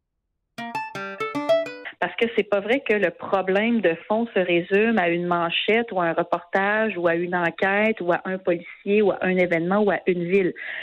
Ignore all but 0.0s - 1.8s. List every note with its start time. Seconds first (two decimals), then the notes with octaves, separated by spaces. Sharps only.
0.58 A#3
0.75 A5
0.95 G3
1.20 A4
1.35 D4
1.49 E5
1.66 B4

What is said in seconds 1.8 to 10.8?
Parce que c'est pas vrai que le problème de fond se résume à une manchette ou à un reportage ou à une enquête ou à un policier ou à un événement ou à une ville